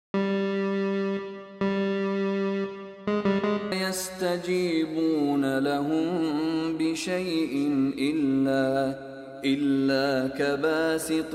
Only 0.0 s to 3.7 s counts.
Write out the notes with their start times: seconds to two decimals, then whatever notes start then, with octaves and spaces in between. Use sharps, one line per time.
0.14 G3
1.61 G3
3.07 G#3
3.25 G3
3.44 G#3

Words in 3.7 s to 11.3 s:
يستجيبون لهم بشيء إلا إلا كباسط